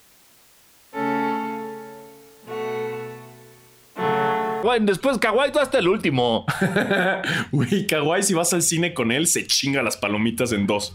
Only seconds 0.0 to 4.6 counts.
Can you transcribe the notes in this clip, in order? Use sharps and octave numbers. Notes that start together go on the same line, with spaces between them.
C#3 A3 C#4 A4
B2 A3 F#4
C#3 F#3 A3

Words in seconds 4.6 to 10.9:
después Kawaii tú hasta el último. Güey, Kawaii, si vas al cine con él, se chinga las palomitas en dos.